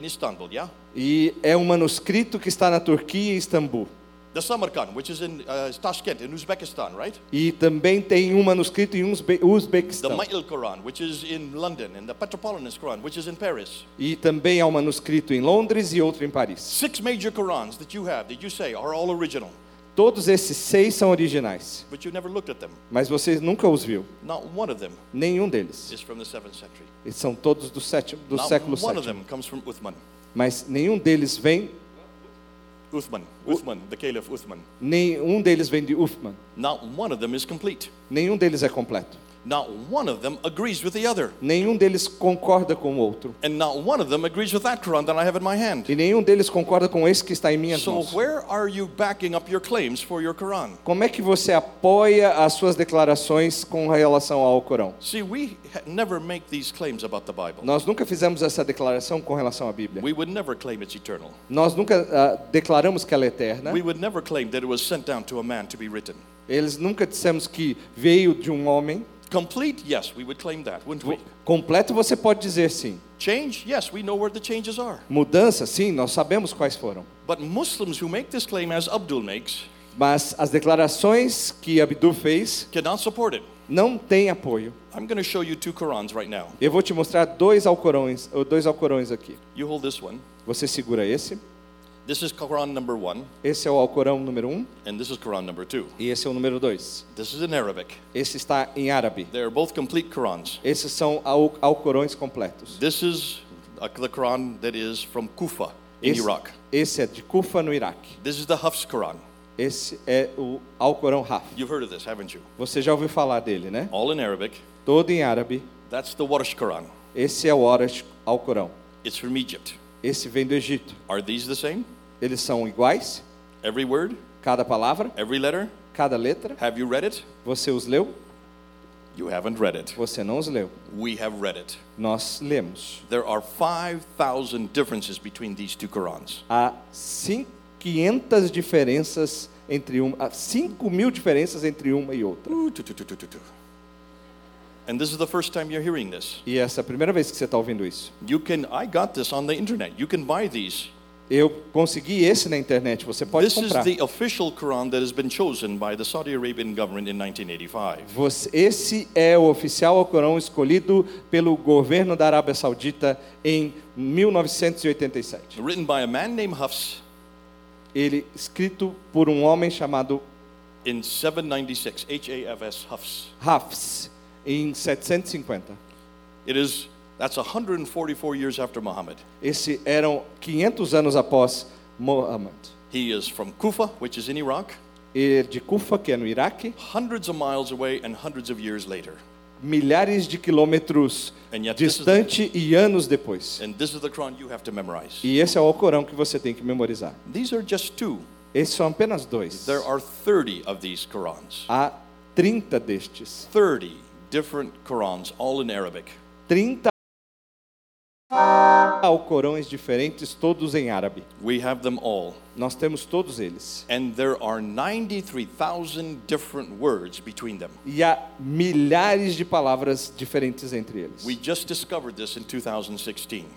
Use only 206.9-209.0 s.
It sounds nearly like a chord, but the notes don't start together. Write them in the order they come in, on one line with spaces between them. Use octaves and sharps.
C4 G3 D#4